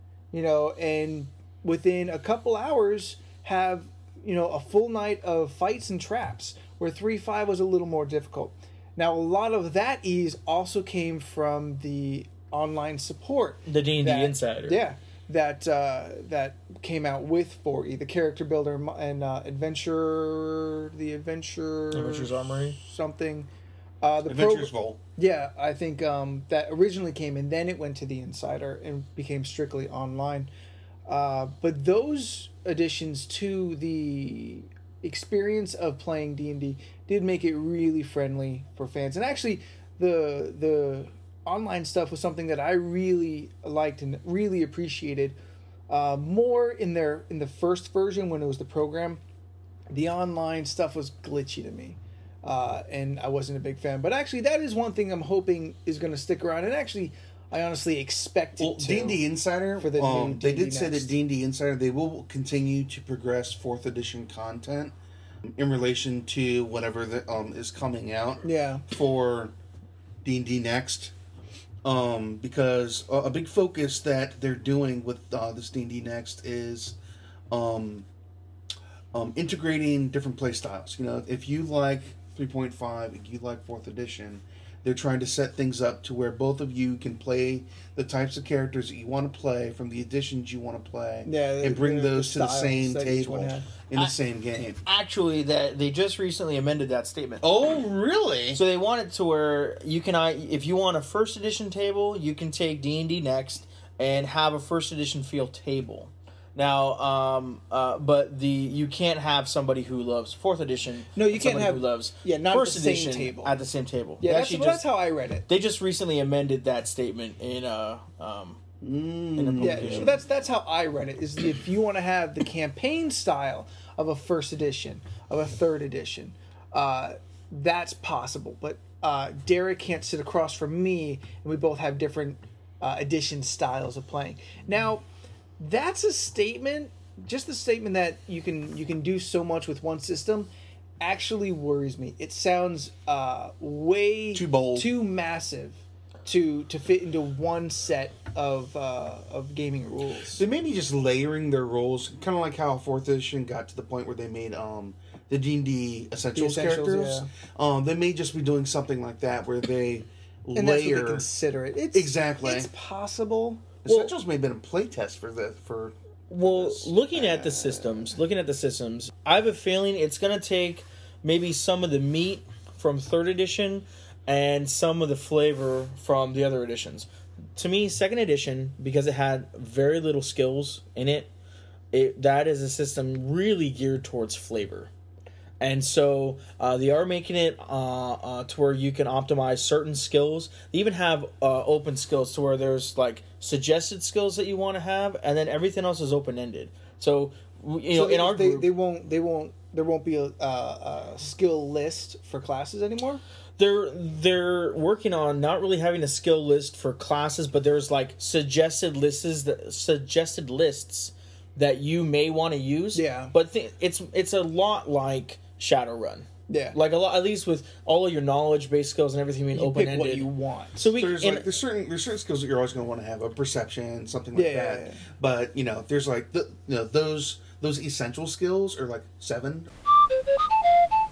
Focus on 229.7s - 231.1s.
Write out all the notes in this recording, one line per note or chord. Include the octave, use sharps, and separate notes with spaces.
D6
C5
C#5
D#6
A5
F5
A5